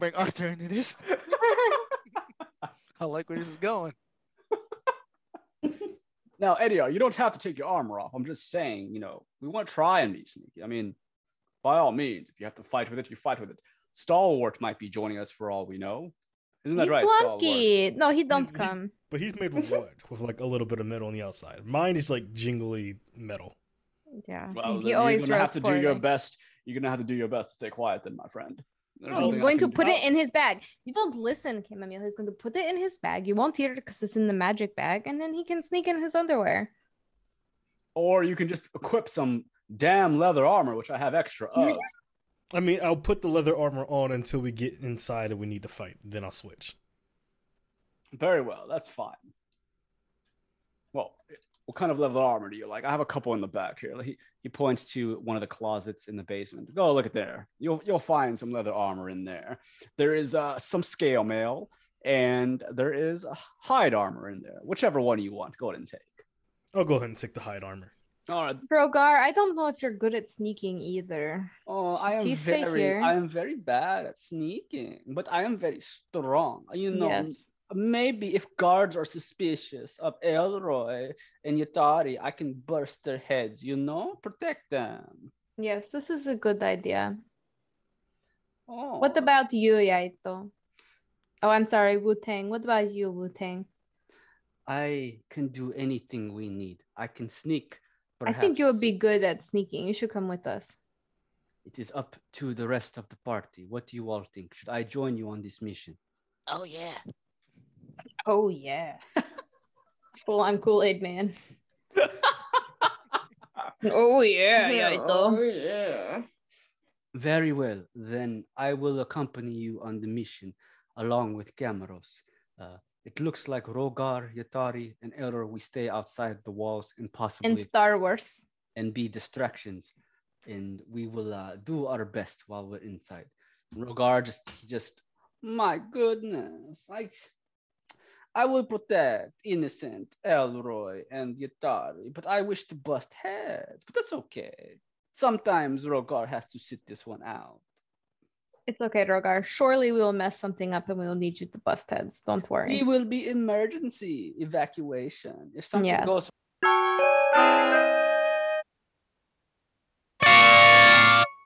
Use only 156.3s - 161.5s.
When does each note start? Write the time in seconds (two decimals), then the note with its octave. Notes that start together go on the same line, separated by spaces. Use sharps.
156.63 F#4 G5 A5 C#6 E6 G#6
156.99 C#5 D5 G#5
157.33 C4 E4 G#4 A5 D#6 F6 F#6
157.72 D#5 G#5 G6
160.23 D5 F5 C#6